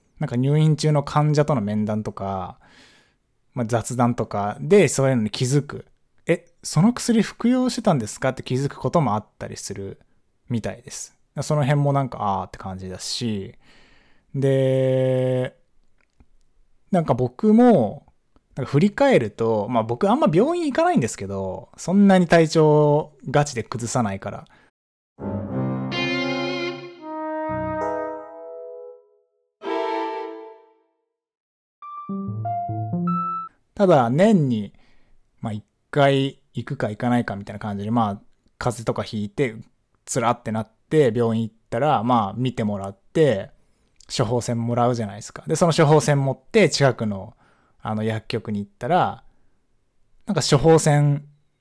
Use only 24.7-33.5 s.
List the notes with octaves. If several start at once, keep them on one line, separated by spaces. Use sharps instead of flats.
G#1 C#2 G2
C2 C3
C#3 C4 F4
D#4
B1 F#2
G#4 B4 E5
E4 G4 A4 A#4
D6
D6
G3
A2
F5
A2
F3
E6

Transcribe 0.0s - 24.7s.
なんか入院中の患者との面談とか、まあ、雑談とかでそういうのに気づく。え、その薬服用してたんですか？って気づくこともあったりするみたいです。その辺もなんか、あーって感じだし、で、なんか僕も、なんか振り返ると、まあ僕あんま病院行かないんですけど、そんなに体調ガチで崩さないから。